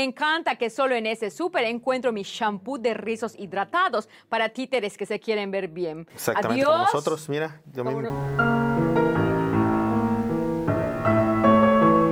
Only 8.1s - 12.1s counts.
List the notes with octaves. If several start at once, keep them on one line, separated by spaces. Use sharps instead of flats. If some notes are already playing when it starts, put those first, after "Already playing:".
Already playing: D2 C#3
A#3 F5 F6
E3
A#4 A#5
A1
A2
A#3
E3
A#1
A2 E5 E6
A3 C#5 C#6
C#5 C#6
E3 C#5 C#6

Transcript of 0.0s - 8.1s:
encanta que solo en ese súper encuentro mi shampoo de rizos hidratados para títeres que se quieren ver bien. Exactamente, Adiós. como nosotros. Mira, yo mi